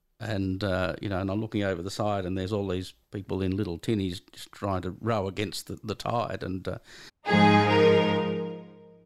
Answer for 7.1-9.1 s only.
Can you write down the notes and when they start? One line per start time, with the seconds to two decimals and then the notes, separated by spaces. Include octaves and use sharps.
7.27 G#2 F3 G#3 D#4 G#4
7.68 A#4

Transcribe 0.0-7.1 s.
and uh, you know, and I'm looking over the side, and there's all these people in little tinnies just trying to row against the, the tide, and uh,